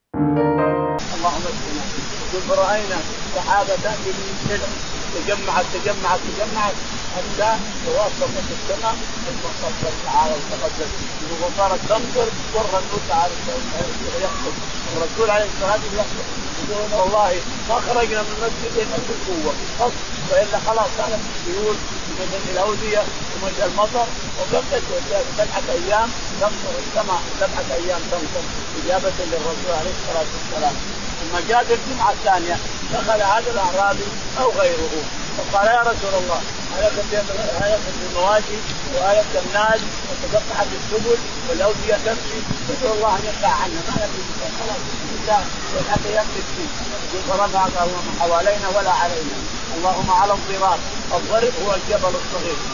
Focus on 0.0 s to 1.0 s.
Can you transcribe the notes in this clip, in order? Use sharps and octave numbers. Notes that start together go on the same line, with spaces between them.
D#2 D3
A#4 D5
C5 D#5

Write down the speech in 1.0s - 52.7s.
اللهم اسقنا. يقول فرأينا سحابه تأتي من السلع تجمعت تجمعت تجمعت حتى توافقت السماء ثم صفت تعالى وتقدس وصارت تمطر والرسول تعالى يخطب الرسول عليه الصلاة والسلام والله ما خرجنا من المسجد إلا بالقوه وإلا خلاص كانت السيول ومن الأودية ومن المطر وبقت سبعة أيام تمطر السماء سبعة أيام تمطر إجابة للرسول عليه الصلاة والسلام. ثم جاءت الجمعه الثانية دخل هذا الأعرابي أو غيره فقال يا رسول الله هلكت هلكت المواشي وهلك الناس وتقطعت السبل والأودية تمشي. ندعو الله أن يقطع عنا. ما خلاص حتى يملك فيه فرفع اللهم حوالينا ولا علينا. اللهم على الضراب. الضرب هو الجبل الصغير.